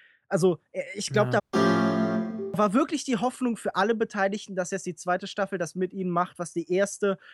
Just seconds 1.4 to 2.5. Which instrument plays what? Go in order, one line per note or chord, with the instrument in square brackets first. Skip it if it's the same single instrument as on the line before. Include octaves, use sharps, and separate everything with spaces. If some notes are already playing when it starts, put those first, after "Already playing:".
[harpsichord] A2 F3 C#4 G4 [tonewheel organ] A3
[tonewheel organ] G4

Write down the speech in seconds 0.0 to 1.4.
Also, äh, ich glaube, Ja.